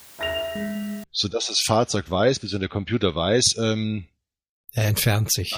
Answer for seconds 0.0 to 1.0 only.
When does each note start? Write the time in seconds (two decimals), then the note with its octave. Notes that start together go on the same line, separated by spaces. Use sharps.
0.19 E5 A#6 F7
0.55 G#3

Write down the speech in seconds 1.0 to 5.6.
Sodass das Fahrzeug weiß, bis der Computer weiß, ähm, er entfernt sich.